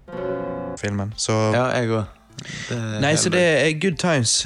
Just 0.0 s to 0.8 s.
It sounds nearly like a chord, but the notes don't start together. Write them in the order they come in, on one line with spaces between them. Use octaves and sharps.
F3 B2 F#2